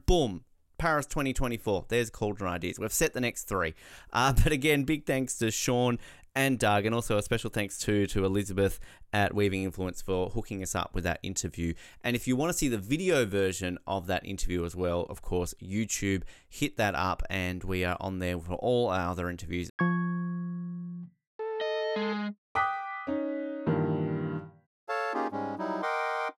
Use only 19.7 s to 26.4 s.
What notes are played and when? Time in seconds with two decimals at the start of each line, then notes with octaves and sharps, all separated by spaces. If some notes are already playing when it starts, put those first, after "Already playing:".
19.79 F3 C#6 G#6
21.39 A4
21.61 D#5
21.96 G#3
22.55 G5 D6 D#6 F#6 B6
23.07 C#4 D#4
23.67 G2 A#2 D#3 E3
24.89 A4 C#5 F5 A5
25.14 A#3 C#4 D#4 F4 G4 G#4
25.32 G#2 G3 G#3 C#4
25.58 F#3 G3 D#4 E4
25.82 A#4 D#5 F#5 G5 C6 D6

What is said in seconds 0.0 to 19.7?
Boom. Paris 2024. There's cauldron ideas. We've set the next three. Uh, but again, big thanks to Sean and Doug, and also a special thanks to to Elizabeth at Weaving Influence for hooking us up with that interview. And if you want to see the video version of that interview as well, of course, YouTube, hit that up, and we are on there for all our other interviews